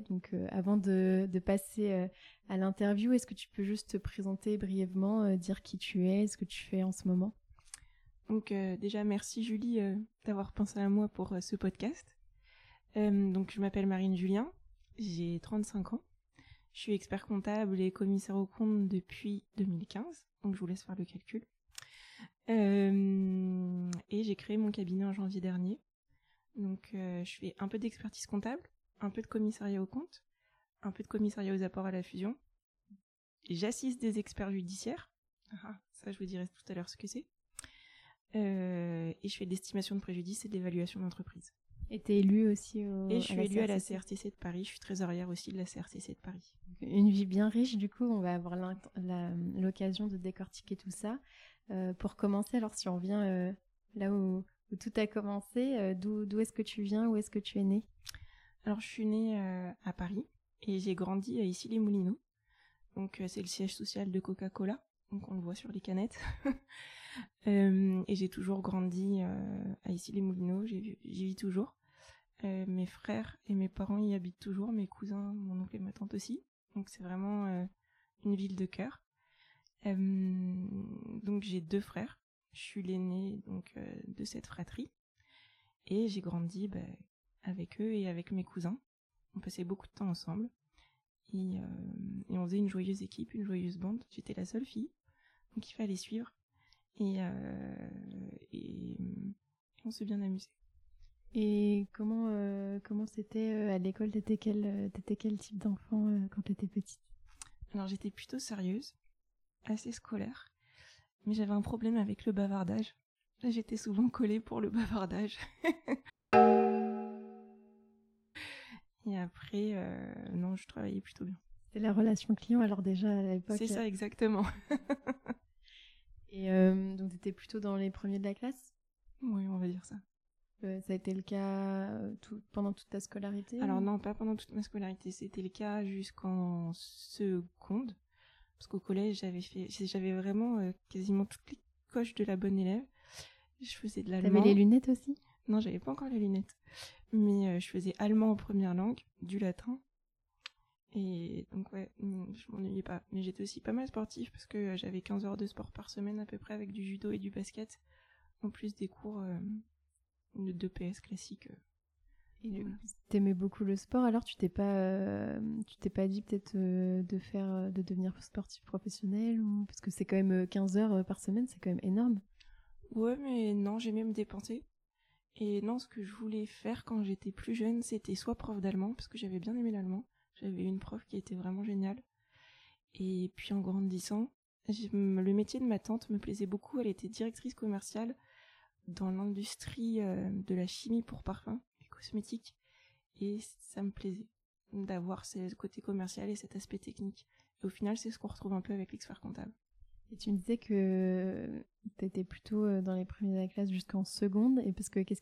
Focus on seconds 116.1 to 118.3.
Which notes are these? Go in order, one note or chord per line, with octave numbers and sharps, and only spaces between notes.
A3 G4 A#4 D#5 F#5 G#5